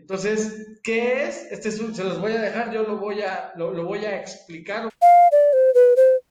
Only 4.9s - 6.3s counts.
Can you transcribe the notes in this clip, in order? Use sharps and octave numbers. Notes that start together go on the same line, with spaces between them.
F5
D5
C5
B4
C5